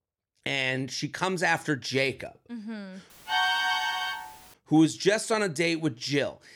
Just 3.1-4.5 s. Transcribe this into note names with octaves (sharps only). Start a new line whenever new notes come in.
F#5 A5 A#5 C#6 G6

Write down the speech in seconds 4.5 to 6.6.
who is just on a date with Jill.